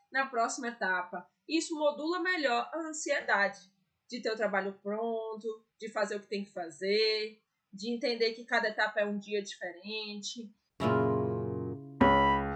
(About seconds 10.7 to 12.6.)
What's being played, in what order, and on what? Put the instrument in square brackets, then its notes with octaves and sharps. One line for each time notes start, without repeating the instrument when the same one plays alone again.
[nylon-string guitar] F#2 A#2 [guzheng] C#3 E4 F4
[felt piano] C#2 [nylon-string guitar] C#5 [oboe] B5